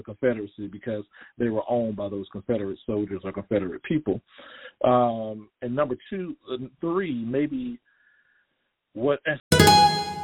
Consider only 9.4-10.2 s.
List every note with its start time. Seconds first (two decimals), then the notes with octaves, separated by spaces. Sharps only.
9.52 B4
9.59 G#4
9.67 G#5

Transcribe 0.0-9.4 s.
the Confederacy because they were owned by those Confederate soldiers or Confederate people. Um, and number two, uh, three, maybe what